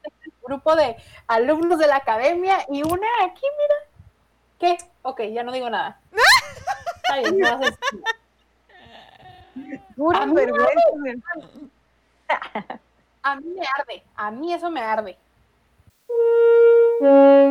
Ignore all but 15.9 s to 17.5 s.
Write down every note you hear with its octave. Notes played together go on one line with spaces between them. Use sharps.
A#4
C#4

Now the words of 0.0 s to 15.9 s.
el grupo de alumnos de la Academia y una aquí, mira? ¿Qué? Ok, ya no digo nada. Está bien, no haces- Pura a mí vergüenza. A mí me arde, a mí eso me arde.